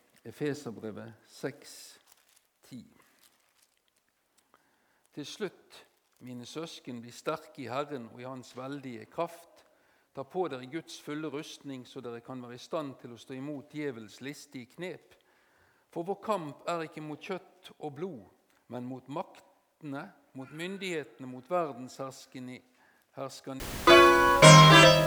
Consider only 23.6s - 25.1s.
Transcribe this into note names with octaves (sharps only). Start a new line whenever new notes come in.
C#4 F4 B4 E5
D#2 D#3 G3 C4 A#4 D#5
D#4 E4 G4
C5 E5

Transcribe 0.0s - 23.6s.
Efeserbrevet 6,10. Til slutt, mine søsken, bli sterke i Herren og i Hans veldige kraft. Ta på dere Guds fulle rustning, så dere kan være i stand til å stå imot djevels listige knep. For vår kamp er ikke mot kjøtt og blod, men mot maktene, mot myndighetene, mot verdensherskerne